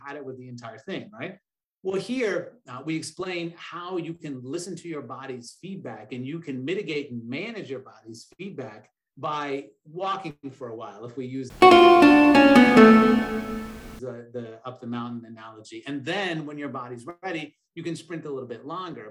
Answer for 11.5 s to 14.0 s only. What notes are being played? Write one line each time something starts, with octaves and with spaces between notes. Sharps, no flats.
F#4
F4
D4
C#4
B3
A3